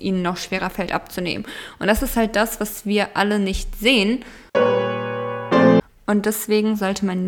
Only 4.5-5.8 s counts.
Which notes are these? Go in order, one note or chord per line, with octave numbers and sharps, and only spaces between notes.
A#2 G3 A#3 B4 C#5
A#2 F3 A3 C4 C5 D5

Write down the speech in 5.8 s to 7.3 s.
Und deswegen sollte man